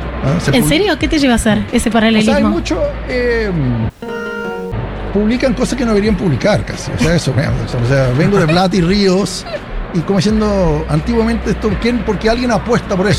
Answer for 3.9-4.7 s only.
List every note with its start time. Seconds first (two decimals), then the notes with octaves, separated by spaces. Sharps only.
4.02 A#3
4.08 G#3 A#4
4.26 G#3
4.45 F#3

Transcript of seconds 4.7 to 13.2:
publican cosas que no deberían publicar casi. O sea, eso me O sea, vengo de Blat y Ríos. Y como diciendo, antiguamente esto, ¿quién? Porque alguien apuesta por eso.